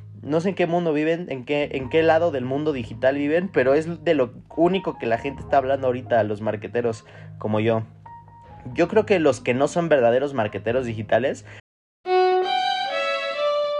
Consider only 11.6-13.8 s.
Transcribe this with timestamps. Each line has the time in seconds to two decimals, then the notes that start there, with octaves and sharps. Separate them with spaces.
12.07 F#4
12.44 F#5 G5
12.88 C#5 E5
13.36 D5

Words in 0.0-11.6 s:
no sé en qué mundo viven, en qué, en qué lado del mundo digital viven, pero es de lo único que la gente está hablando ahorita, los marqueteros como yo. Yo creo que los que no son verdaderos marqueteros digitales